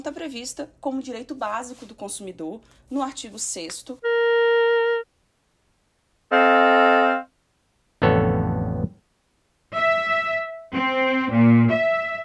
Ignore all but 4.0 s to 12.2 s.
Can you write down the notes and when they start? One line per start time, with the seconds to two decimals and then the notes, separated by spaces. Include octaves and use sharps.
4.05 A#4
6.31 C4 A4 D#5 F5
8.02 A1 F2 D3 B3 A4 C#5
9.75 E5
10.73 C4
11.32 A#2
11.70 E5